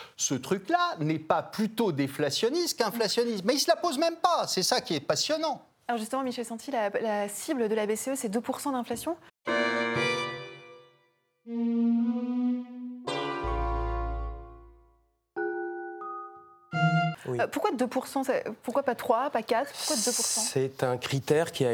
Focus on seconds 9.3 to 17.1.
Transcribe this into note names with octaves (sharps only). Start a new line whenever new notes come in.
A#2 B3 E4 C5 D5
C#3 F4 G4 B4 D6
A#3
B3
C#3 F4 G4 B4
A1 C#6
F4 G#4 G5 F#6
D#6
D#3 E3 F5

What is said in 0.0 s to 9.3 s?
ce truc-là n'est pas plutôt déflationniste qu'inflationniste. Mais ils ne se la posent même pas. C'est ça qui est passionnant. Alors justement, Michel Santi, la, cible de la BCE, c'est 2% d'inflation.